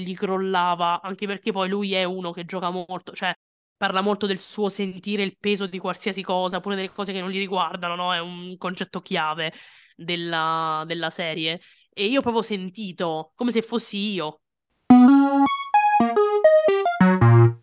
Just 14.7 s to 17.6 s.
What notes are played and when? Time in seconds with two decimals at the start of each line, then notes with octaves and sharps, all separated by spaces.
14.90 B3
15.08 C#4
15.46 C#6
15.74 G#5
16.00 A#3
16.16 G#4
16.44 D#5
16.68 G4
16.85 F5
17.00 F#3
17.21 A#2